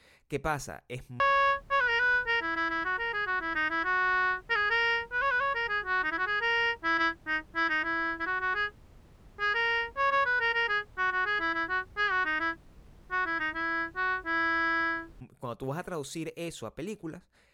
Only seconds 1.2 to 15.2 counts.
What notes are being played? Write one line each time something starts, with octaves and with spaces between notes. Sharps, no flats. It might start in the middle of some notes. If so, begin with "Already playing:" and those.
Already playing: C#5
C#5
B4
A#4
B4
A#4
E4
E4
E4
F#4
A#4
G#4
F#4
E4
D#4
E4
F#4
A#4
G#4
A#4
B4
C#5
B4
C#5
A#4
G#4
F#4
D#4
E4
F#4
G#4
A#4
E4
E4
D#4
E4
D#4
E4
E4
F#4
F#4
G#4
G#4
A#4
C#5
C#5
B4
A#4
A#4
G#4
F#4
F#4
G#4
E4
E4
F#4
G#4
F#4
D#4
E4
F#4
E4
D#4
E4
F#4
E4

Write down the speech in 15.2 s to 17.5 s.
cuando tú vas a traducir eso a películas,